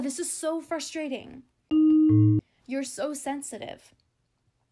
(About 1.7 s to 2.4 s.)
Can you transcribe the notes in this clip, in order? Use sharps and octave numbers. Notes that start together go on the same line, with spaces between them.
D#4
D#4
A2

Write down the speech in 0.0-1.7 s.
this is so frustrating.